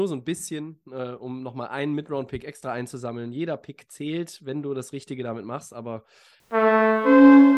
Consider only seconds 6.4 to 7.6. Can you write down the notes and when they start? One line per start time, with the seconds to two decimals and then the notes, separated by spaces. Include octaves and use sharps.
6.53 A3
7.05 C#4 C5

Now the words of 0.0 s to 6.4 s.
Nur so ein bisschen, äh, um nochmal einen Mid-Round-Pick extra einzusammeln. Jeder Pick zählt, wenn du das Richtige damit machst, aber